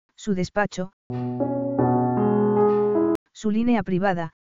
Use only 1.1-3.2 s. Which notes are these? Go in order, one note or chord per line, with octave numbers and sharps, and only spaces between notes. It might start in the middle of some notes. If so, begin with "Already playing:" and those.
Already playing: B2
C#4
B2
G#3
G#4
E4